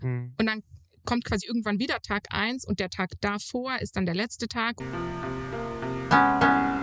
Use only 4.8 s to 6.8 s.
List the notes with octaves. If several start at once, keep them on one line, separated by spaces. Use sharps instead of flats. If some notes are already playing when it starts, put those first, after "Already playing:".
Already playing: C3 A#3
F3
C3
A#3
C3
G#3 B3 C#4
C2 B3 C#4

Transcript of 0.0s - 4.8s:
Mhm. Und dann kommt quasi irgendwann wieder Tag eins und der Tag davor ist dann der letzte Tag